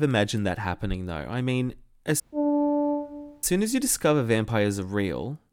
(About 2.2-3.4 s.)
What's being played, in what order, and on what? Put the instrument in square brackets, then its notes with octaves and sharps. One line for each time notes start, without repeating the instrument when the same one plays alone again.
[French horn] D4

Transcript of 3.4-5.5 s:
soon as you discover vampires are real,